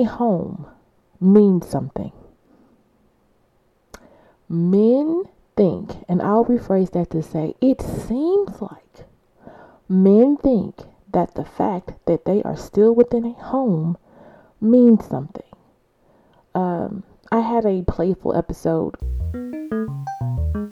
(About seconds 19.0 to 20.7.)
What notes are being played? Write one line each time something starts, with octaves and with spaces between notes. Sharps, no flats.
B1
E2
B3
D#4
A3
C#3
G5
B2
D#2
G#3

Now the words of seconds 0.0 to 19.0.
home means something. Men think, and I'll rephrase that to say, it seems like men think that the fact that they are still within a home means something. Um, I had a playful episode